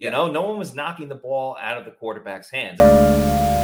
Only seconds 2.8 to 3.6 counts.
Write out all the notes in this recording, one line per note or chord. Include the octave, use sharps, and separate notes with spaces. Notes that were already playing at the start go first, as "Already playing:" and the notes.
Already playing: D2 D3 G#3 D5 F5